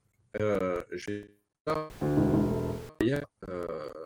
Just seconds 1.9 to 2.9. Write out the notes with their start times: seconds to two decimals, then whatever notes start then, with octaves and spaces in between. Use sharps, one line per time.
2.01 D2
2.17 E1
2.34 E1
2.49 A3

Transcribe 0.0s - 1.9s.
Euh, je, vais